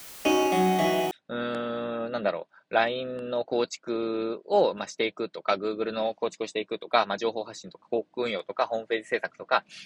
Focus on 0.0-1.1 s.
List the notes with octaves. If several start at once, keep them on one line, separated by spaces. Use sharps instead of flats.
C#4 D#4 F#4
F#3
E3 D#4 F#4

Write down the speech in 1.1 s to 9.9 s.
うーん、なんだろう、LINE の構築を、まあ、していくとか、Google の構築をしていくとか、まあ、情報発信とか、広告運用とか、ホームページ制作とか、